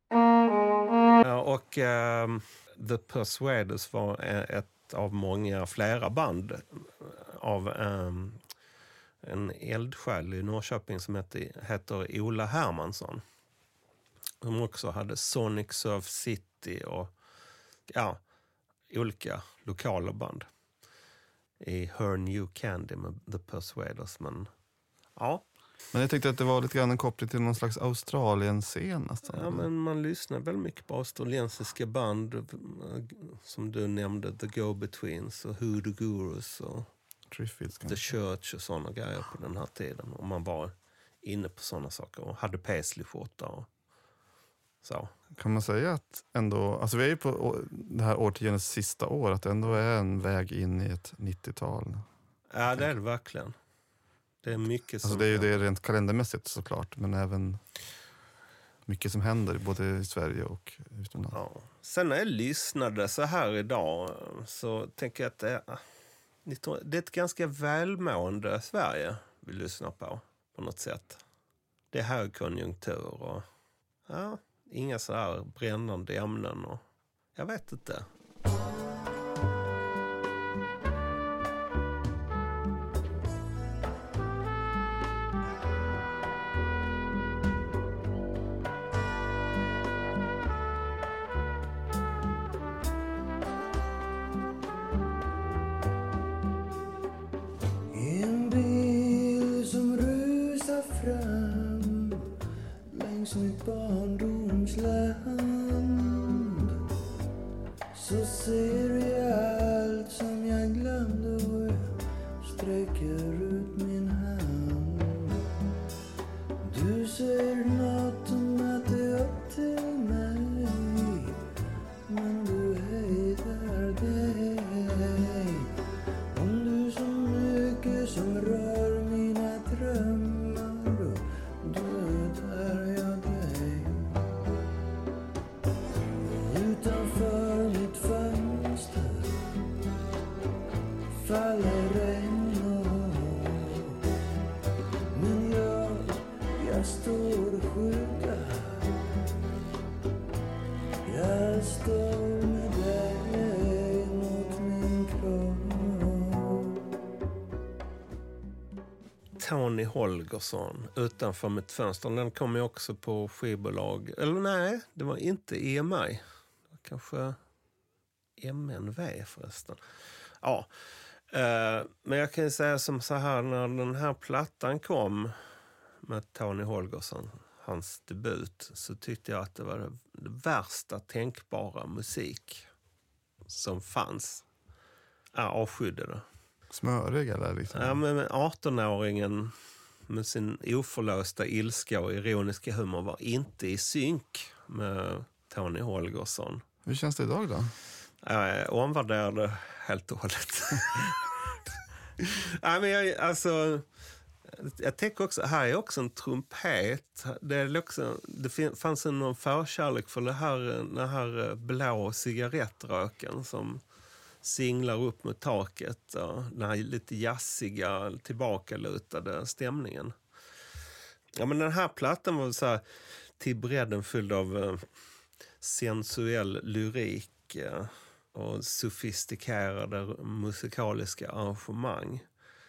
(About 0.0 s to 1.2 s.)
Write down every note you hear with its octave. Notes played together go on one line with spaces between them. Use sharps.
A#3
G#3
A#3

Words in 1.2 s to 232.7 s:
Ja, och ehm, The Persuaders var e- ett av många, flera band av ehm, en eldsjäl i Norrköping som heter, heter Ola Hermansson. Som också hade Sonic Surf City och ja, olika lokala band. I Her New Candy med The Persuaders. Men ja, Men jag tyckte att det var lite grann en koppling till någon slags Australien-scen nästan. Ja, men man lyssnar väldigt mycket på australiensiska band. eh, Som du nämnde, The Go-Betweens och the Gurus och Triffids The kanske. Church och såna grejer på den här tiden. Och man var inne på såna saker och hade paisleyskjorta och så. Kan man säga att ändå, alltså vi är ju på det här årtiondets sista år, att det ändå är en väg in i ett 90-tal. Ja, det är det verkligen. Det är mycket som... Alltså det är ju det rent kalendermässigt såklart, men även mycket som händer både i Sverige och utomlands. Ja. Sen när jag lyssnade så här idag så tänker jag att det, 19 Det är ett ganska välmående Sverige vi lyssnar på, på något sätt. Det är högkonjunktur och ja, inga så här brännande ämnen. Och, jag vet inte. Du säger Holgersson, Utanför mitt fönster. Den kom ju också på skivbolag. Eller nej, det var inte EMI. Det var kanske MNV förresten. Ja, eh, men jag kan ju säga som så här när den här plattan kom med Tony Holgersson, hans debut, så tyckte jag att det var det värsta tänkbara musik som fanns. Jag avskydde det. Smörig eller liksom? Ja, men 18-åringen med sin oförlösta ilska och ironiska humor var inte i synk med Tony Holgersson. Hur känns det idag då? Jag omvärderade helt och hållet. Nej, men jag, alltså, jag tänker också, här är också en trumpet. Det, är också, det fin- fanns en någon förkärlek för det här, den här blå cigarettröken som singlar upp mot taket. Och den här lite jazziga, tillbakalutade stämningen. Ja, men den här plattan var så här, till bredden fylld av eh, sensuell lyrik eh, och sofistikerade musikaliska arrangemang.